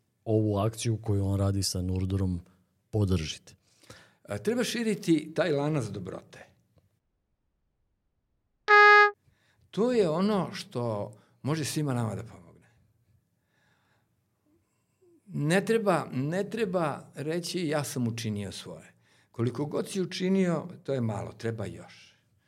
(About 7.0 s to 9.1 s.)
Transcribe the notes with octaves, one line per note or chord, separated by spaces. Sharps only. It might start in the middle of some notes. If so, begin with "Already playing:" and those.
G#4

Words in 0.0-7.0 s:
ovu akciju koju on radi sa Nurdurom podržite. A, treba širiti taj lanac dobrote.